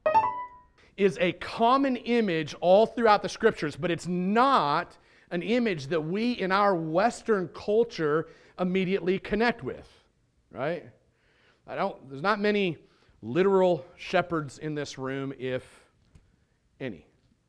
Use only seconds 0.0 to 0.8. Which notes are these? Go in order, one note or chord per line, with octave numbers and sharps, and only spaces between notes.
D#5
A5
B5